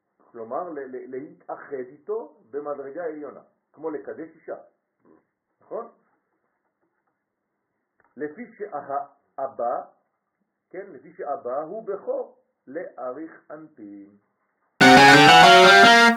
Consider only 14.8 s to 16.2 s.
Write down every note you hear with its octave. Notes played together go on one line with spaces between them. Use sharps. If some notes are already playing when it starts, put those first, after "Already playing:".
C3 F#5
C#3 G#5
F#5
D3 G5
E3 F#5
F#3 F5
G3
A#3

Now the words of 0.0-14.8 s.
כלומר, להתאחד איתו במדרגה עליונה, כמו לקדש אישה, נכון? לפי שהאבא, כן, לפי שהאבא הוא בכור לאריך אנפין.